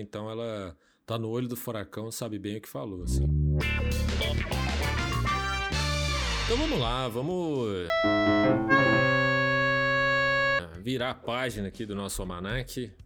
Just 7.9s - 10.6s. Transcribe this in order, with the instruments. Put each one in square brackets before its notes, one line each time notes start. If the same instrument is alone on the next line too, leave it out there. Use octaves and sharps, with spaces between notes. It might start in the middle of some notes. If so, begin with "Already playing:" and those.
Already playing: [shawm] E5
[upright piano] G#2
G#2
C3
A2
[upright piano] C#3 [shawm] C#5
[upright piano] C3
A2
C3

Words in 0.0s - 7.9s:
Então ela tá no olho do furacão, sabe bem o que falou, assim. Então vamos lá, vamos